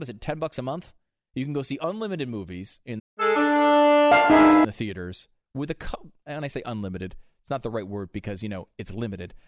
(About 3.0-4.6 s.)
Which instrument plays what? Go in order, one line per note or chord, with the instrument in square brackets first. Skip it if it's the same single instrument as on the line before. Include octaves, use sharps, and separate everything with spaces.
[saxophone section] G#3 A4
D4
[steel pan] F5
[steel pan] D#4 [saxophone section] G#4 B4 E5